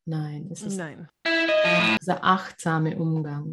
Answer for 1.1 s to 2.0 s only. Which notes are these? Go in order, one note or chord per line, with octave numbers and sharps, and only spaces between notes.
E4
D#5
F3
A2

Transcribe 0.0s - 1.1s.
Nein, es ist Nein.